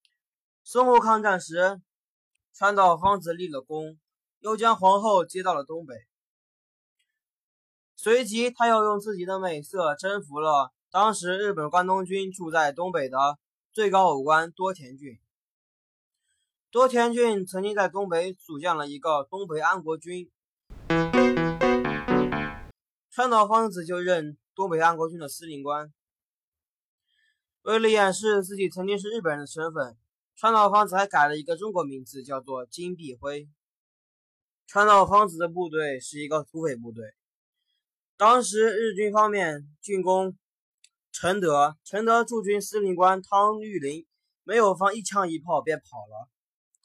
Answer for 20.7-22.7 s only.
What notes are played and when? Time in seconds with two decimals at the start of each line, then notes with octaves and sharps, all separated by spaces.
20.90 E3
21.13 B3 F#4 C5
21.37 E3
21.61 B3 F#4 C5
21.85 D2
22.08 D3 F#3 B3
22.32 D2